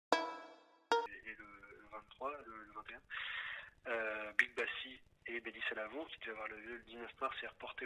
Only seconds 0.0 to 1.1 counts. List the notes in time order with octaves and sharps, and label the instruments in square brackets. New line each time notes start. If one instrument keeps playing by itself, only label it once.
[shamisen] E4
A#4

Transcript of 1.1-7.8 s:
et, le 23, le, 21. Euh, Big Bassi et Bélis Salavo, qui devait avoir lieu le 19 mars, est reporté